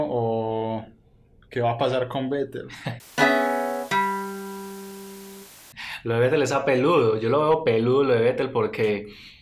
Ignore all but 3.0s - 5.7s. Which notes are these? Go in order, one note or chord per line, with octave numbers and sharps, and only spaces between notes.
B3 C#4 G#4 E5
G3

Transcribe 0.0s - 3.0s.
¿O qué va a pasar con Vettel?